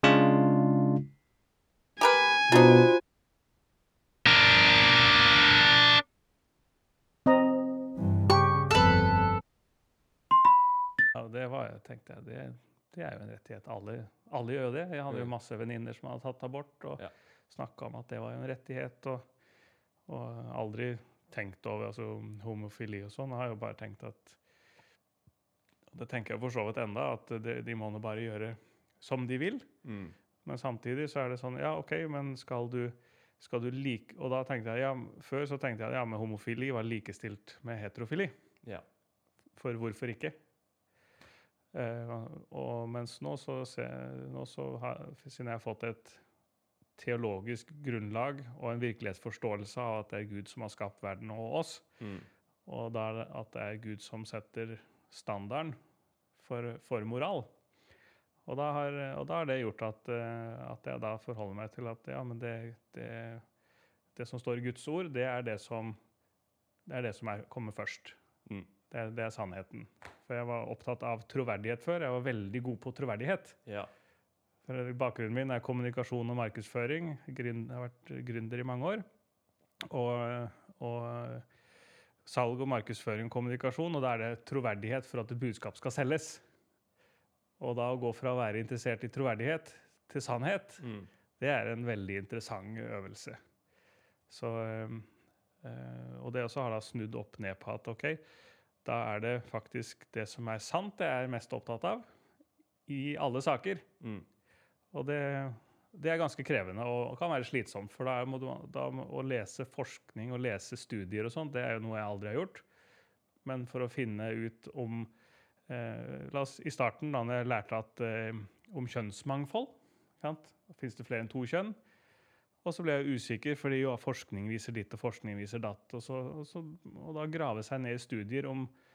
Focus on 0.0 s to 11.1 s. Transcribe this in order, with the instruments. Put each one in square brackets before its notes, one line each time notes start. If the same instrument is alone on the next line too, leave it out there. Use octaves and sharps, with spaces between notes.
[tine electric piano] C#3 G#3 D4 F4
[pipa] G4 A#4 B4 [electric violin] G#5
[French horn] B2 [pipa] D4 D#4 [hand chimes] F4 F#4 C5
[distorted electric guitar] D4 A#4
[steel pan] C4 D#5 A#5
[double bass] G2 E3
[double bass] C#3 [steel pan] G4 [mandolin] C#6
[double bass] G1 F2 [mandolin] A4 B4
[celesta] C6
B5
A6